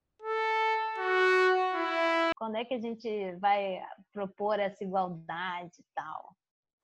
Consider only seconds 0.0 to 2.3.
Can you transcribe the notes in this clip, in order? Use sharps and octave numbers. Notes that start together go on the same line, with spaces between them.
A4
F#4
E4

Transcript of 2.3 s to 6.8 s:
Quando é que a gente vai propor essa igualdade e tal?